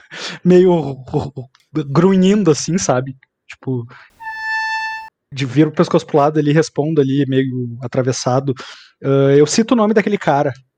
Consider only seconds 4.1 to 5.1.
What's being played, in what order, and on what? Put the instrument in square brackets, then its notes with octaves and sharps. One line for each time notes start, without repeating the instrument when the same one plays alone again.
[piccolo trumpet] A5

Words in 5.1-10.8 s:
de vir o pescoço pro lado ali, respondo ali, meio atravessado. Ah, eu cito o nome daquele cara